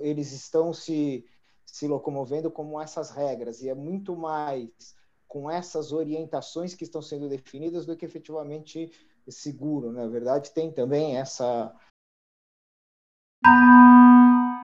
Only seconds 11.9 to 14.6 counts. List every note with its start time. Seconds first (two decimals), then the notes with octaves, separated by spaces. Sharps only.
13.44 B3 A#5 B5 G6